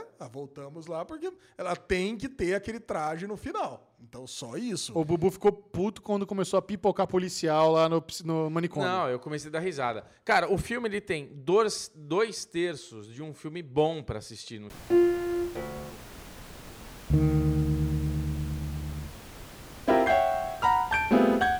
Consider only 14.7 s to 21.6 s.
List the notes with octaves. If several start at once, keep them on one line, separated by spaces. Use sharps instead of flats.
F4
D2
D2 D#3
C4 E4 F4 G4 A#4
C#5 E5 F#5 G5 G6 C7
F#5 A#5 B5 F6
A5 G6 D7
G3 A3 B3 C4 F4 G#4
F#5 G6 G#6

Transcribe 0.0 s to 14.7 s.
Ah, voltamos lá porque ela tem que ter aquele traje no final. Então, só isso. O Bubu ficou puto quando começou a pipocar policial lá no, no manicômio. Não, eu comecei a dar risada. Cara, o filme ele tem dois, dois terços de um filme bom pra assistir no